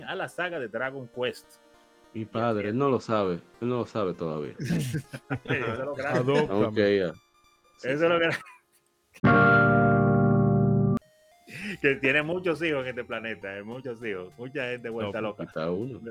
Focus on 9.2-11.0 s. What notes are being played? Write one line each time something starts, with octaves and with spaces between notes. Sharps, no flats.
D2 A#2 G3 A#3 C#5 F5